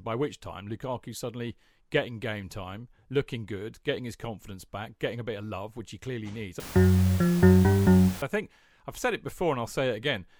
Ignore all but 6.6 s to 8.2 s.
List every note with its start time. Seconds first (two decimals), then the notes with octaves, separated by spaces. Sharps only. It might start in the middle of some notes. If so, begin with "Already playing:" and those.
6.76 F#2 F#3
7.20 F3
7.42 F#2 F#3
7.65 G2 G3
7.87 F#2 F#3